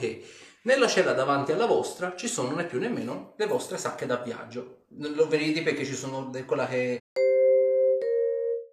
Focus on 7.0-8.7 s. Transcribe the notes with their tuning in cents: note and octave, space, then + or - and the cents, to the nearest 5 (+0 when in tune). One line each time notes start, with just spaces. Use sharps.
G4 +0 C5 +0
A#4 +0 C#5 -35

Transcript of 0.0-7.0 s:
che nella cella davanti alla vostra ci sono né più né meno le vostre sacche da viaggio. Lo vedi perché ci sono quella, che,